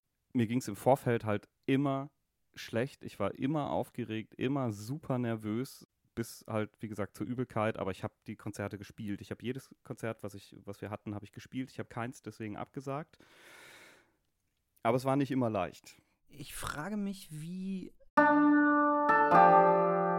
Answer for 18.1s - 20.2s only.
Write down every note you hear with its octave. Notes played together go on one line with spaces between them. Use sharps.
D4
A4
F3 G4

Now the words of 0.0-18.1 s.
mir ging es im Vorfeld halt immer schlecht. Ich war immer aufgeregt, immer super nervös, bis halt, wie gesagt, zur Übelkeit. Aber ich habe die Konzerte gespielt. Ich habe jedes Konzert, was, ich, was wir hatten, habe ich gespielt. Ich habe keins deswegen abgesagt. Aber es war nicht immer leicht. Ich frage mich, wie